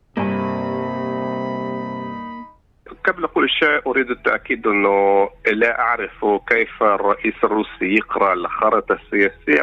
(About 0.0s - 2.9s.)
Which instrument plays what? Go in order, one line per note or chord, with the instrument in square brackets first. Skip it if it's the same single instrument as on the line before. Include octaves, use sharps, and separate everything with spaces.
[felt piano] G2 [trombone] C3 [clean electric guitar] A#3 G#5 [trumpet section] D#4 B5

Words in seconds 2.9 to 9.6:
قبل كل شيء أريد التأكيد أنه لا أعرف كيف الرئيس الروسي يقرأ الخارطه السياسية